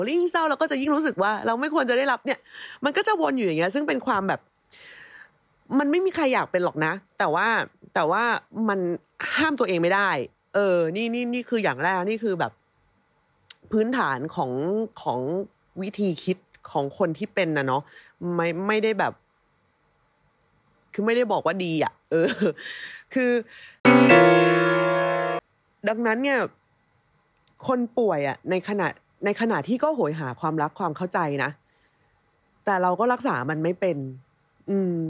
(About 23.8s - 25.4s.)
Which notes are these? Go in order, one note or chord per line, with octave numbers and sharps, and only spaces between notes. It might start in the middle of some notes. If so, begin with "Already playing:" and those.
C3 B3 C#4 C#7
E3 F4 A#4 C#5 B6 E7